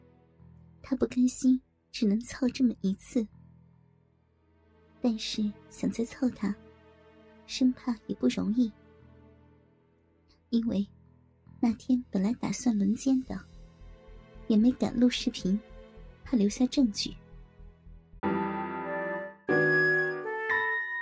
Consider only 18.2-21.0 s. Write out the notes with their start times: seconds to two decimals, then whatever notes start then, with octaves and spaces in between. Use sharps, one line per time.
18.23 F2 E3 G3
18.84 D5
19.49 D#3 B3 D4 F#4 G#6
20.23 A4
20.50 B5 A6 A#6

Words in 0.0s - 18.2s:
他不甘心，只能操这么一次。但是想再凑他，生怕也不容易，因为那天本来打算轮奸的，也没敢录视频，怕留下证据。